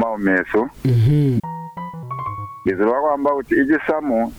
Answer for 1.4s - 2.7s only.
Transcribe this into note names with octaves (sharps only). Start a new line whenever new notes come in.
E3 A#5
F3 B5
E3
B2
C3 C#6
C6
G#2 C#6
G#2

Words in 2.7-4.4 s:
Bizirwa kwamba kuti igisamu